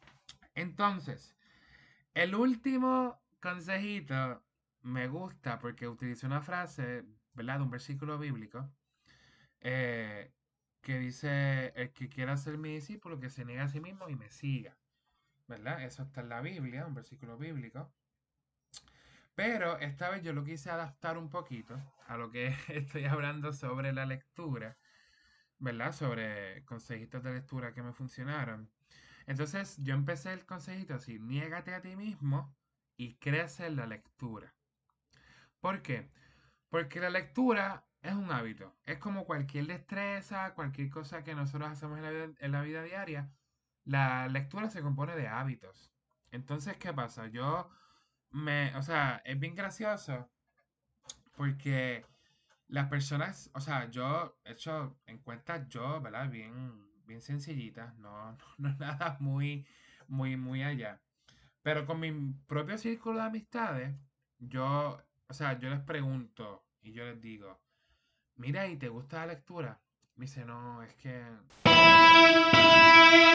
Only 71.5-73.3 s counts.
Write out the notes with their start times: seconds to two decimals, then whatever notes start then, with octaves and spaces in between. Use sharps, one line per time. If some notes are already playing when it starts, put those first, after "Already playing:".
71.67 E4
72.54 E4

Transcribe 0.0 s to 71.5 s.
Entonces, el último consejito me gusta porque utiliza una frase, ¿verdad? De un versículo bíblico eh, que dice, el que quiera ser mi discípulo, que se niegue a sí mismo y me siga. ¿Verdad? Eso está en la Biblia, un versículo bíblico. Pero esta vez yo lo quise adaptar un poquito a lo que estoy hablando sobre la lectura, ¿verdad? Sobre consejitos de lectura que me funcionaron. Entonces yo empecé el consejito así, niégate a ti mismo y crece en la lectura. ¿Por qué? Porque la lectura es un hábito. Es como cualquier destreza, cualquier cosa que nosotros hacemos en la vida, en la vida diaria. La lectura se compone de hábitos. Entonces, ¿qué pasa? Yo me, o sea, es bien gracioso porque las personas, o sea, yo he hecho encuestas yo, ¿verdad? Bien, bien sencillitas, no, no, nada muy, muy, muy allá. Pero con mi propio círculo de amistades, yo, o sea, yo les pregunto y yo les digo, mira, ¿y te gusta la lectura? Me dice, no, es que